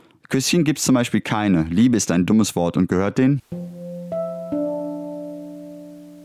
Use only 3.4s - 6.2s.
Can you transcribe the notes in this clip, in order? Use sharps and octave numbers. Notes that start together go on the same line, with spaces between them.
F3
E5
D4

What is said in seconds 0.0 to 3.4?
Küsschen gibt's zum Beispiel keine. Liebe ist ein dummes Wort und gehört den?